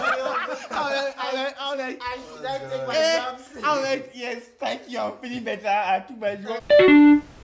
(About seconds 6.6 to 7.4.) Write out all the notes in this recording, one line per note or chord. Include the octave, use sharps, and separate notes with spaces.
D5
F#4
D4